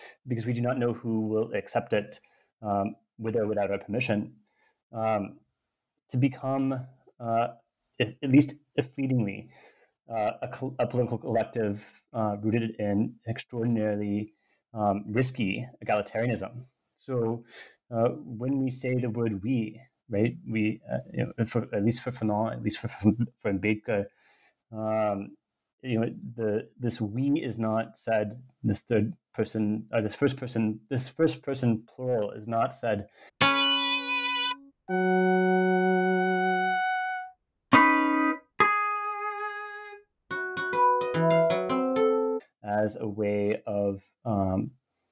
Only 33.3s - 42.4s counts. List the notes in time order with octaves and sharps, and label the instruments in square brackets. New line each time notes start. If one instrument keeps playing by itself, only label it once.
[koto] C#4 [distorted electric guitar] B4
[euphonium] F#3 [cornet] F#5
[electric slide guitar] C#4 D#4 B4
G#4
[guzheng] F#4
F#4
B4
D#5
E3
F5
F#3
C4
A4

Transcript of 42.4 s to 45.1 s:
as a way of um,